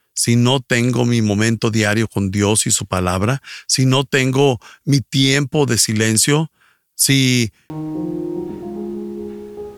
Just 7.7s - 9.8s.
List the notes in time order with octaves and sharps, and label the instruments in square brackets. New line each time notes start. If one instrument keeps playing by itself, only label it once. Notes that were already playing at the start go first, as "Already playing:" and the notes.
Already playing: [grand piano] D#3
F3
F#3
G#3
F4
G#4
G#4
G#4